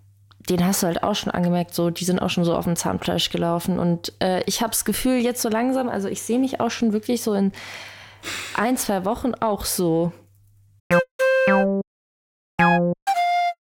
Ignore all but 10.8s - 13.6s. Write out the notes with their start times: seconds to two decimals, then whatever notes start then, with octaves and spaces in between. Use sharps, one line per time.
10.91 F3 C5
11.19 C5
11.47 G3
12.59 F3 G#5
13.07 G5
13.15 F5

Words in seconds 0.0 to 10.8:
den hast du halt auch schon angemerkt, so, die sind auch schon so auf dem Zahnfleisch gelaufen. Und äh, ich habe das Gefühl, jetzt so langsam, also ich sehe mich auch schon wirklich so in ein, zwei Wochen auch so